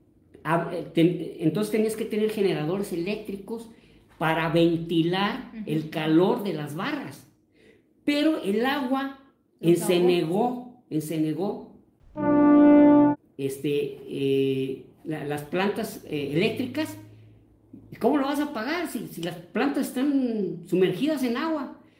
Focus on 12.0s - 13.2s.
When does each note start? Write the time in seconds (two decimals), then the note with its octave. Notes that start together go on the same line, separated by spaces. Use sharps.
12.18 C2 C3 F3 B3 D4